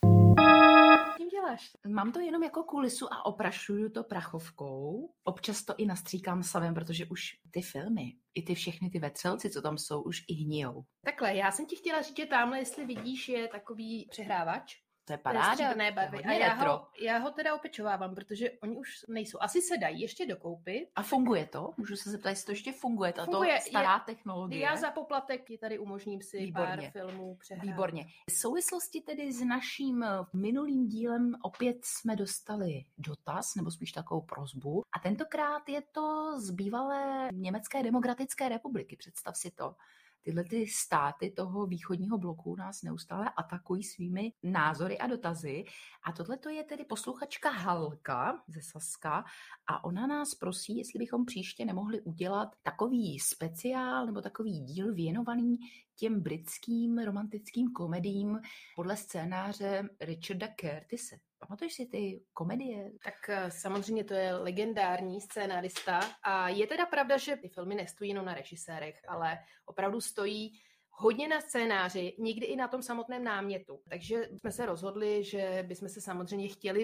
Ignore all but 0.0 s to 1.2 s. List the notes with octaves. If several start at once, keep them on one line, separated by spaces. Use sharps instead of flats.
G#2 F3
D#4 E5 G#5 D#6